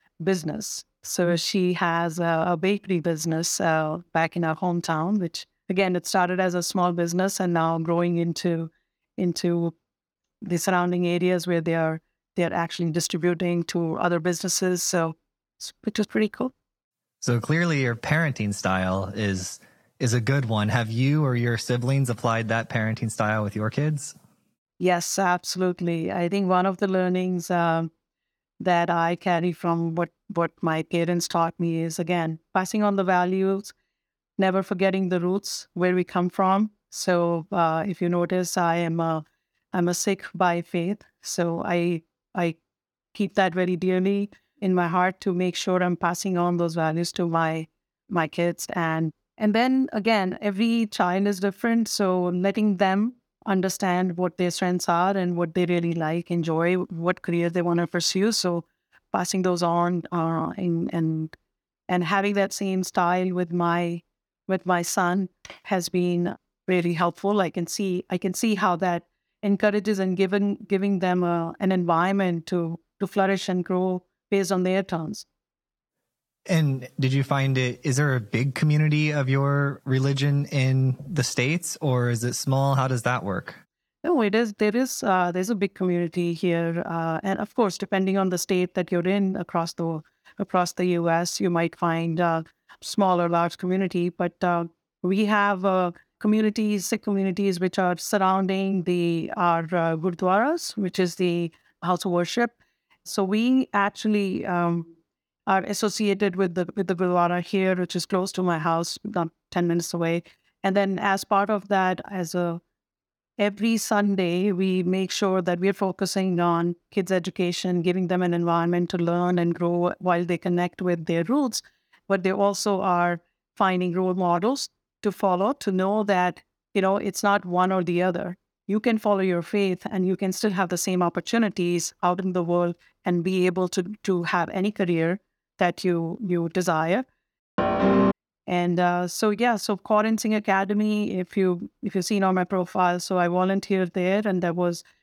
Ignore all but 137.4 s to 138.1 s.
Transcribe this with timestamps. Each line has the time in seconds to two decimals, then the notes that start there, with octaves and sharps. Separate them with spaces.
137.58 A#1
137.80 A#2 G3 C4